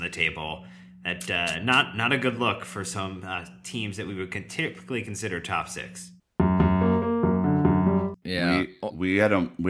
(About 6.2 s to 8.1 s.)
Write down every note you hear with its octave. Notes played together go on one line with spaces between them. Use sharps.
F#2
F#2
A#3
A#3
F#2
D3
F#2
G3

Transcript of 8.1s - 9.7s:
Yeah, we, we, had a we